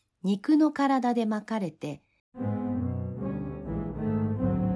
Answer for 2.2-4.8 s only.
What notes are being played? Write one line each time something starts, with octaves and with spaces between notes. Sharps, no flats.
G#2 G#3 B3 C4
F#2 B2
D2 G3 C#4
A#1 A#2 E3 G#3
G#2 D#3 A3
A1 D2 G#2 F#3 C4